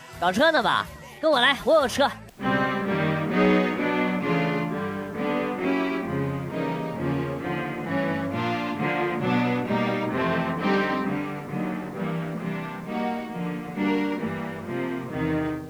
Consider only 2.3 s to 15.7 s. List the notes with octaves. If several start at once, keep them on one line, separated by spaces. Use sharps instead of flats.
C#2 B2 G3 C4
F#2 D#3 G3 A#3
F#3 B3 D#4 G#4 C#5
B2 F#3 B3 D4
C#3 E3 A3 D4 F4
G2 D3 G3
D#2 D3 G3 B3 D4
F#3 A#3 C#4 E4 G4
F2 C#3 F3 G#3
C#3 E3 G3 A#3 D#4
E2 C#3 F3 A#3 C#4
D#2 D3 F3
G2 E3 A3 C#4
A#2 F3 A#3 D4 F4
D3 F3 A#3
B2 F#3 B3 D4
B2 G3 A#3 D#4
F2 C3 E3 A3 C4
D3 G3 C4 D#4 G4
G2 D3 G3
D#2 D3 F#3
G2 E3 G3 A#3
C3 E3 G3 A#3 D4
G3 A#3 D#4 F#4
D3 F3 A#3
G3 A#3 D4 F#4 A#4
G2 E3 G3 A#3
C3 F3 A#3
E2 C3 D#3